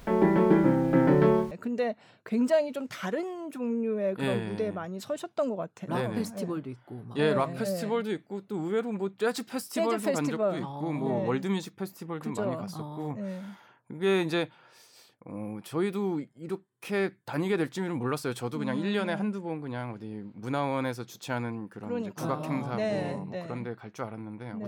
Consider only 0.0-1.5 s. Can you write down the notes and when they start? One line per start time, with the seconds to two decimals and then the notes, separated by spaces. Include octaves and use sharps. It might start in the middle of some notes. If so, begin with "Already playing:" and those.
0.07 F#3 A3
0.21 E3 G3
0.36 F#3 A3
0.50 E3 G3
0.64 C3 E3
0.93 C3 E3
1.07 D3 F#3
1.22 F#3 A3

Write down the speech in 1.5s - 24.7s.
예, 근데 굉장히 좀 다른 종류의 그런 예. 무대에 많이 서셨던 것 같아요. 락 네네. 페스티벌도 있고, 막. 예, 락 네. 페스티벌도 있고 또 의외로 뭐 재즈 페스티벌도 재즈 페스티벌. 간 적도 있고, 아. 뭐 네. 월드뮤직 페스티벌도 그죠. 많이 갔었고, 아. 그게 이제 어, 저희도 이렇게 다니게 될 줄은 몰랐어요. 저도 그냥 음. 1년에 한두 번 그냥 어디 문화원에서 주최하는 그런 그러니까. 국악 행사 네, 뭐, 네. 그런 데 갈 줄 알았는데 네.